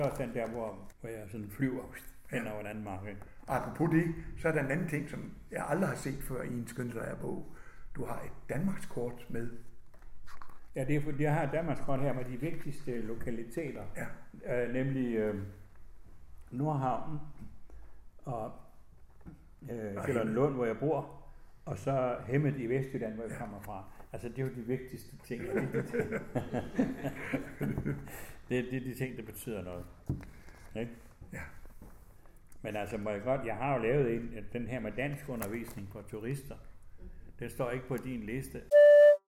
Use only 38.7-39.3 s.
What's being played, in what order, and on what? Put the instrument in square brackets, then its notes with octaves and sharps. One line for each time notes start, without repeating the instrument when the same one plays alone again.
[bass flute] D5